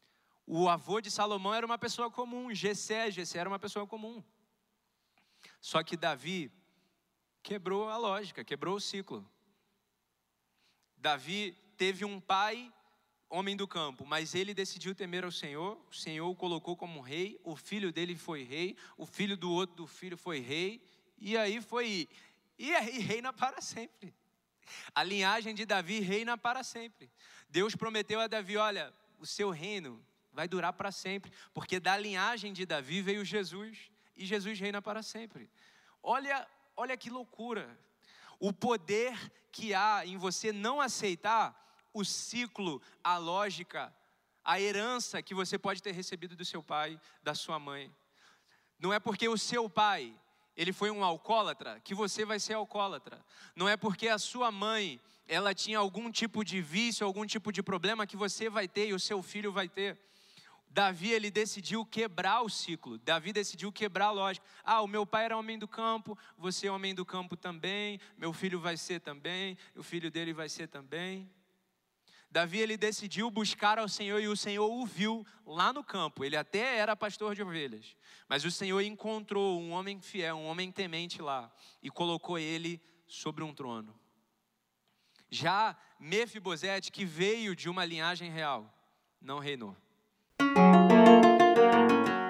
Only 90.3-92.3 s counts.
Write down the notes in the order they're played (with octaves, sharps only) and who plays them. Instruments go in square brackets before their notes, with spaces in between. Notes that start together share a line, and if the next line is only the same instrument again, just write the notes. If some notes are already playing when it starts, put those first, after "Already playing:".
[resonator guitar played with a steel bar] C#4
[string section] F#3 [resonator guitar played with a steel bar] G#4
[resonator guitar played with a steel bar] F4
[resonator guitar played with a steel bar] A3 [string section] A#3
[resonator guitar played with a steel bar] F4
F4
F4
[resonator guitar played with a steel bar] F#3 [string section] A#3
[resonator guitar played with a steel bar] A2
C#4
F#3